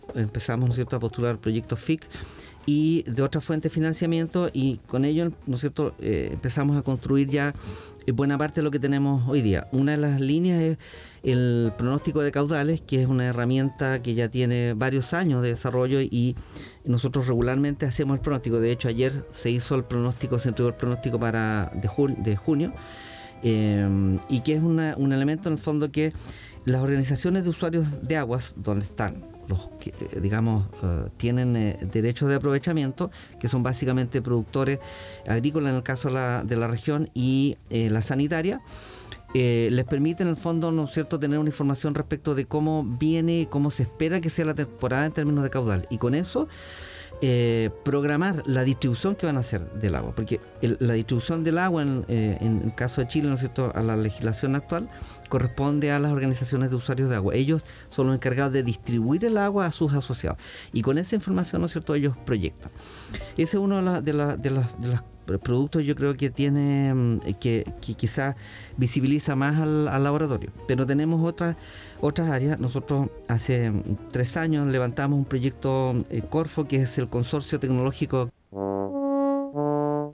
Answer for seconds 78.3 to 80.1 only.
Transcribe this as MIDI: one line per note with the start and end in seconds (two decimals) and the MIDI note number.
78.54 78.85 43
78.90 79.50 61
79.55 80.05 50